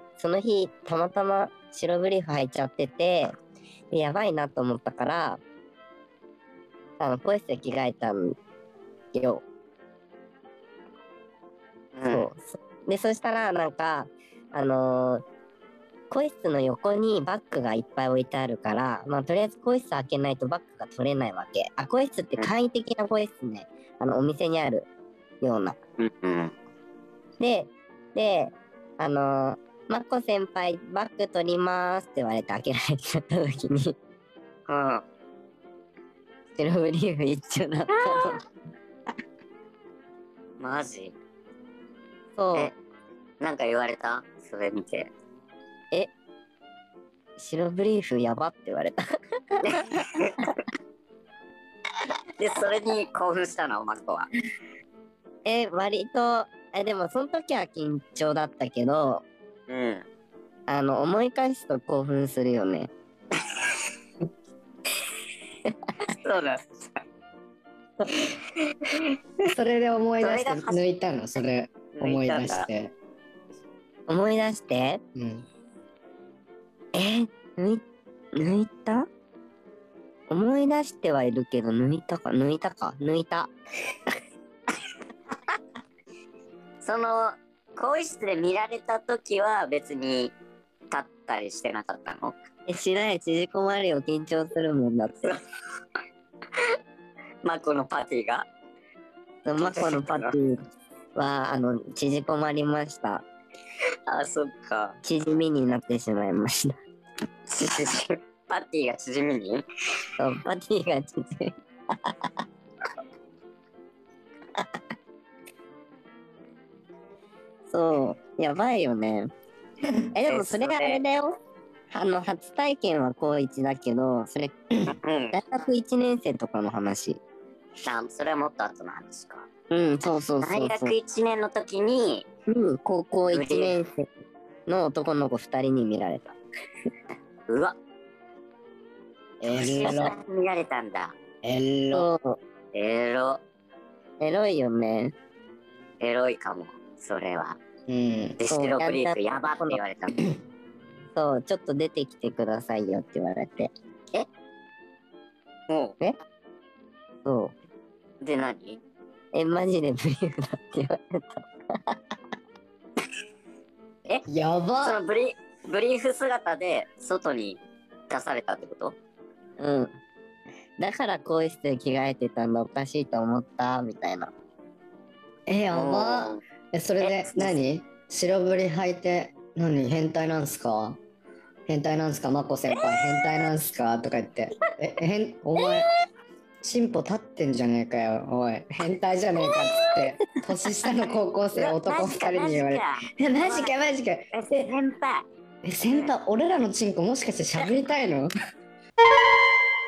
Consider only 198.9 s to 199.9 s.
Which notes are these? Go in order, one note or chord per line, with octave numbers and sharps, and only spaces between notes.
A#4
C6
C#5
B5
C6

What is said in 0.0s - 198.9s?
その日、たまたま白ブリーフ履いちゃってて、でやばいなと思ったから、あの、更衣室で着替えたんよ。うん。そう。で、そしたら、なんか、あのー更衣室の横にバッグがいっぱい置いてあるから、まあ、とりあえず更衣室開けないとバッグが取れないわけ。あ、更衣室って簡易的な更衣室ね。あの、お店にあるような。で、で、あのー、マッコ先輩、バッグ取りますって言われて開けられちゃった時に、うん。白ブリーフ一緒だったの。マジ？そうえ。なんか言われた？それ見て。白ブリーフやばって言われた。で、それに興奮したの、マコは。え、割と、え、でもその時は緊張だったけど、うん。あの、思い返すと興奮するよね。そうだ。それで思い出して抜いたのそれ思い出して。思い出して、うん。え、抜い、抜いた？思い出してはいるけど、抜いたか、抜いたか、抜いた。その、更衣室で見られた時は別に立ったりしてなかったの？え、しない、縮こまるよ、緊張するもんだって。マコのパーティーがマコのパティは、あの、縮こまりました。あ、そっか。縮みになってしまいました。縮みパーティーが縮みに？そう、パティが縮み。そう、やばいよね。え、でもそれがあれだよ。あの、初体験は高1だけど、それ、うん。大学1年生とかの話。あ、それはもっと後の話か。うん、そうそうそう大学そう。1年の時に、うん、高校1年生 の男の子2人に見られた。うわ、エロ、見られたんだ。エロ。そう、エロ、エロいよね。エロいかも。それは。うん。で、そう白ブリーフやばって言われたの。そう、ちょっと出てきてくださいよって言われて。もそう。う、で何？え、マジでブリーフだって言われた。やそばのブリ、ブリーフ姿で外に出されたってこと？うん。だから更衣室で着替えてたのおかしいと思った、みたいな。え、やば。え、それでえ何？白ブリ履いて、何？変態なんすか？変態なんすか？マコ先輩、変態なんすか？とか言って。え、変、お前、チンポ立ってんじゃねえかよ。おい、変態じゃねえかっつって、年下の高校生男二人に言われて。え、マジかマジか。え、先輩。え、先輩、俺らのチンコもしかして喋りたいの？